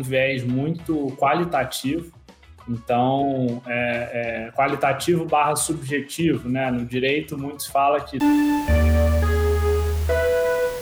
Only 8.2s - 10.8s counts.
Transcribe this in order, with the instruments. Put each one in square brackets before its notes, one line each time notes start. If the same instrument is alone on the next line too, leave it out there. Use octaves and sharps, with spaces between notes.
[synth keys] D4 [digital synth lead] A5
[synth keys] D#2 [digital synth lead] D5
[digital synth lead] G#4
[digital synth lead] B4 [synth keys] E5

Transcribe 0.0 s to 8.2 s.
viés muito qualitativo. Então, é, é qualitativo barra subjetivo, né? No direito, muitos falam que